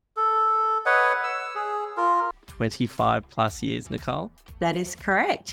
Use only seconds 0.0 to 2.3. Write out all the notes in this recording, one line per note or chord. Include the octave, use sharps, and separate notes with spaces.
A4
B4 C#5 D#5 F#5
E6
G#4
F4 A#4